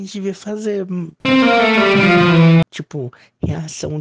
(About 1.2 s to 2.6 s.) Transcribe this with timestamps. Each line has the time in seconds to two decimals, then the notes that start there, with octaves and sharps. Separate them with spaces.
1.25 C4
1.42 A#3
1.59 A3
1.77 G3
1.96 G3
2.03 F3
2.17 F3
2.29 E3